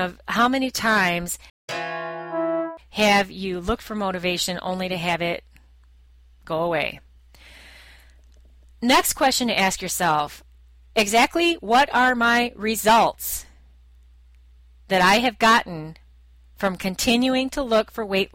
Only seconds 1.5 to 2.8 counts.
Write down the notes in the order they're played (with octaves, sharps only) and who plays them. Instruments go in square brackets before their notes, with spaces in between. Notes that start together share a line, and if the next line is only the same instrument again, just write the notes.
[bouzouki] E3 C#4 F4
[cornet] E4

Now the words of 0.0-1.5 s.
of how many times